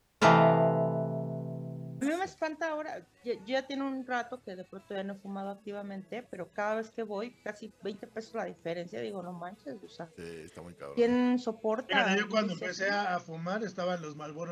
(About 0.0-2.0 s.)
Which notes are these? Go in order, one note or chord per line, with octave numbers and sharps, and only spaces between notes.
C3 E3 A3 B4 D#5 F5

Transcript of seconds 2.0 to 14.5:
mí me espanta ahora, ya, ya tiene un rato que de pronto ya no he fumado activamente, pero cada vez que voy, casi 20 pesos la diferencia, digo, no manches, o sea, Sí, está muy cabrón. ¿quién soporta? Fíjate, yo cuando empecé a, a fumar estaban los Malboro